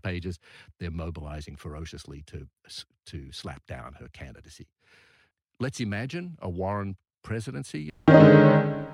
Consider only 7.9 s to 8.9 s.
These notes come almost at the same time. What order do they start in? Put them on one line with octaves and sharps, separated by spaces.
D#3 C#4 D#4 G#3 D3